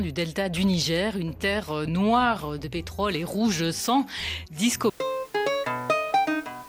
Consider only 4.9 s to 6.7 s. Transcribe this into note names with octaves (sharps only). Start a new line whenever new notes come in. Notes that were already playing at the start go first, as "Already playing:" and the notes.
C5
G#4
C#5
B2
D#5
G5
D#4
B2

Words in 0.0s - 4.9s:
du delta du Niger, une terre noire de pétrole et rouge sang, Disco